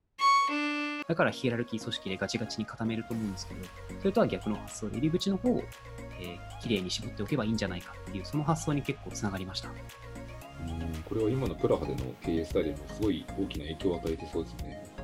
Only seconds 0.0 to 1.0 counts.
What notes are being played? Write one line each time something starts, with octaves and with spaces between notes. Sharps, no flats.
C#6
D4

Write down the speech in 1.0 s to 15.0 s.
だからヒエラルキー組織でガチガチに固めると思うんですけど、それとは逆の発想で入り口の方を、えー、綺麗に絞っておけばいいんじゃないかっていう、その発想に結構つながりました。うん、これは今のプラハでの経営スタイルにもすごい大きな影響を与えてそうですね。